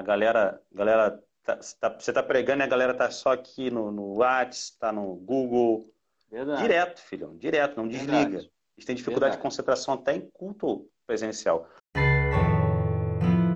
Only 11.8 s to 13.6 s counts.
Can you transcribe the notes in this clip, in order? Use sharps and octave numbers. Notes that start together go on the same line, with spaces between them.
C#2 B4 A5 B5 A6 C7
F2 A2 D#3 C#5 A5 B6
F3 B3 E4 F4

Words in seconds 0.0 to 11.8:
galera, galera tá, tá, você está pregando e a galera tá só aqui no, no WhatsApp, tá no Google. Verdade. Direto, filhão, direto, não desliga. Verdade. Eles têm dificuldade Verdade. de concentração até em culto presencial.